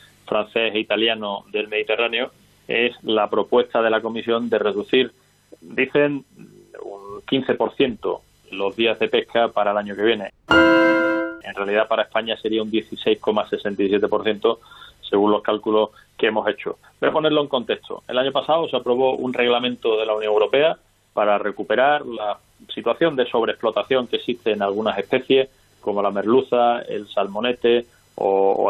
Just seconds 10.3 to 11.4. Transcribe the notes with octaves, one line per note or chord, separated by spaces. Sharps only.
E4 C5 F6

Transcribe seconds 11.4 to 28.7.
En realidad para España sería un 16,67% según los cálculos que hemos hecho. Voy a ponerlo en contexto. El año pasado se aprobó un reglamento de la Unión Europea para recuperar la situación de sobreexplotación que existe en algunas especies, como la merluza, el salmonete o, o